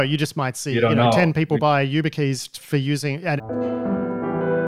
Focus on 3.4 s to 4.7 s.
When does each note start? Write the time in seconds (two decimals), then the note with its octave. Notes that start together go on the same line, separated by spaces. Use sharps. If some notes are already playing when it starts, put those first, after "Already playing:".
Already playing: A2
3.49 B3 E4
3.85 G3
4.22 E3 G4
4.41 B4